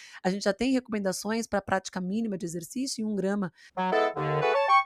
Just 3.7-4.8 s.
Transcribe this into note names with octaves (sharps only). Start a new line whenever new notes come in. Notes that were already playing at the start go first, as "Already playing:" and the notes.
F#3
G#3 B3 E4 A4
D#2 D3
A3 F#4 G#4 A4 B4
C#5 A5
G5 C#6